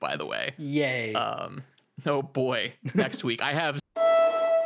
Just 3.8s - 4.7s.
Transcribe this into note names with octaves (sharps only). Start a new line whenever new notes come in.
E5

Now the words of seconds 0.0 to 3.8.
by the way. Yay. Oh boy, next week I have